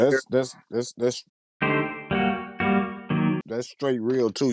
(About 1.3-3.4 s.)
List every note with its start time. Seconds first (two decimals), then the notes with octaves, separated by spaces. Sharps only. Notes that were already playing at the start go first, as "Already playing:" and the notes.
1.62 D3 A3 D#4 G4 C5
2.11 G3 A#3 F#4
2.60 G3 A#3 F#4
3.10 D#3 F#3 A#3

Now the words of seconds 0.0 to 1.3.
that's that's that's that's